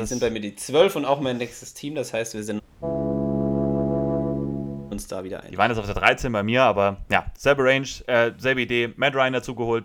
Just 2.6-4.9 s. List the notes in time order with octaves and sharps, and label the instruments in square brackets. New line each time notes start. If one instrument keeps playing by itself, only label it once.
[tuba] C#2 [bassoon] E3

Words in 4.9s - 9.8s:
uns da wieder ein. Die waren jetzt auf der 13 bei mir, aber ja, selbe Range, äh, selbe Idee. Matt Ryan dazu geholt.